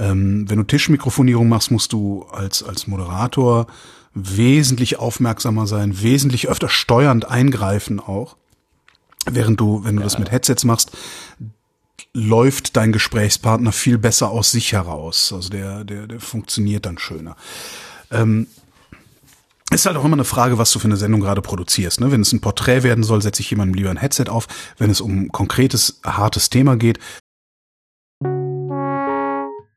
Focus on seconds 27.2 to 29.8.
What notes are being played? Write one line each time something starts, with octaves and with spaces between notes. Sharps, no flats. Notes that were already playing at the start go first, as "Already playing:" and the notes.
C#3 F#4
C#4
G#4 A#5